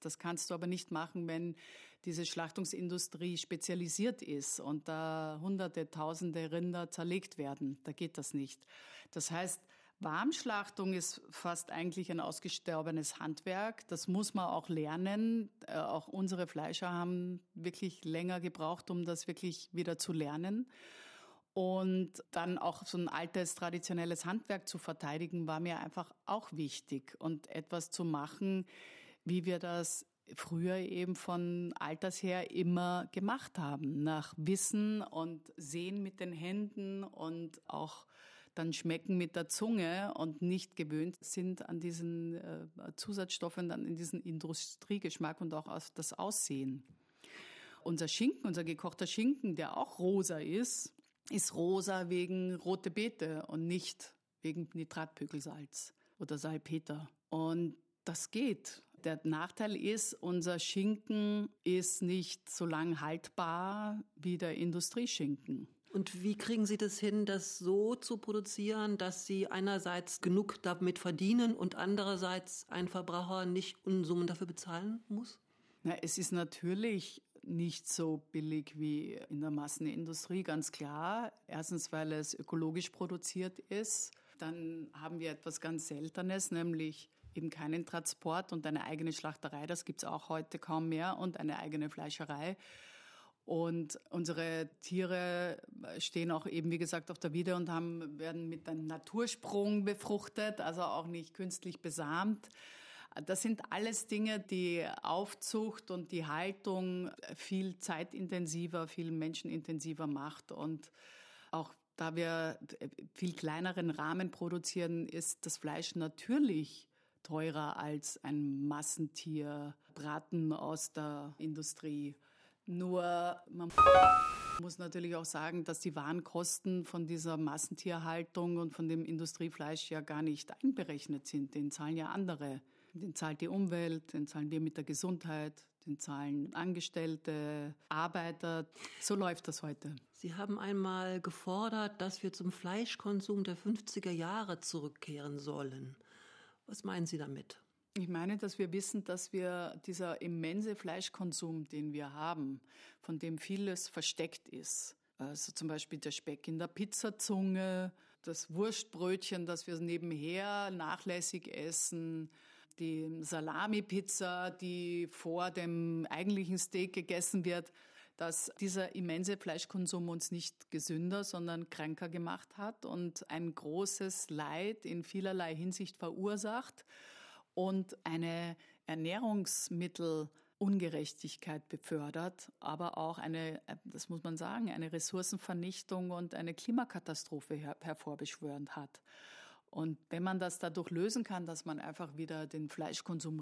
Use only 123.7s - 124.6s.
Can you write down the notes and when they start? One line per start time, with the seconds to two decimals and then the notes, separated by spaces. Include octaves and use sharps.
123.78 D#6
123.86 C#5
123.94 F#5
124.03 E6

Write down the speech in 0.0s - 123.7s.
Das kannst du aber nicht machen, wenn diese Schlachtungsindustrie spezialisiert ist und da hunderte, tausende Rinder zerlegt werden. Da geht das nicht. Das heißt, Warmschlachtung ist fast eigentlich ein ausgestorbenes Handwerk. Das muss man auch lernen. Äh, auch unsere Fleischer haben wirklich länger gebraucht, um das wirklich wieder zu lernen. Und dann auch so ein altes traditionelles Handwerk zu verteidigen, war mir einfach auch wichtig. Und etwas zu machen, wie wir das früher eben von Alters her immer gemacht haben. Nach Wissen und Sehen mit den Händen und auch dann schmecken mit der Zunge und nicht gewöhnt sind an diesen äh, Zusatzstoffen, dann in diesen Industriegeschmack und auch das Aussehen. Unser Schinken, unser gekochter Schinken, der auch rosa ist, ist rosa wegen rote Beete und nicht wegen Nitratpökelsalz oder Salpeter. Und das geht. Der Nachteil ist, unser Schinken ist nicht so lang haltbar wie der Industrieschinken. Und wie kriegen Sie das hin, das so zu produzieren, dass Sie einerseits genug damit verdienen und andererseits ein Verbraucher nicht Unsummen dafür bezahlen muss? Na, es ist natürlich nicht so billig wie in der Massenindustrie, ganz klar. Erstens, weil es ökologisch produziert ist. Dann haben wir etwas ganz Seltenes, nämlich eben keinen Transport und eine eigene Schlachterei. Das gibt es auch heute kaum mehr und eine eigene Fleischerei. Und unsere Tiere stehen auch eben, wie gesagt, auf der Wiede und haben, werden mit einem Natursprung befruchtet, also auch nicht künstlich besamt. Das sind alles Dinge, die Aufzucht und die Haltung viel zeitintensiver, viel menschenintensiver macht. Und auch da wir viel kleineren Rahmen produzieren, ist das Fleisch natürlich teurer als ein Massentierbraten aus der Industrie. Nur man